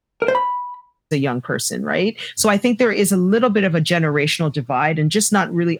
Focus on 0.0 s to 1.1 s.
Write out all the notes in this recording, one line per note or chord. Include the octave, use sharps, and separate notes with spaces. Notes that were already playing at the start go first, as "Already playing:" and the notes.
A#4
C5
B5